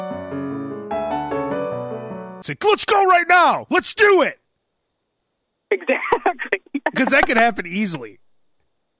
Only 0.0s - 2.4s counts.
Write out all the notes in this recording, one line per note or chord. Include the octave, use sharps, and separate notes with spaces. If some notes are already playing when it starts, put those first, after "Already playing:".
Already playing: F#3 D5 F#5
F#2
C#3
A2
G#3
D2 E5 G#5
D3 F#5 A5
C#3 A4 C#5
F#3 B4 D5
B2
A3
F#3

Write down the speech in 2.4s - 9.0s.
say, "Let's go right now. Let's do it." Exactly. Cuz that could happen easily.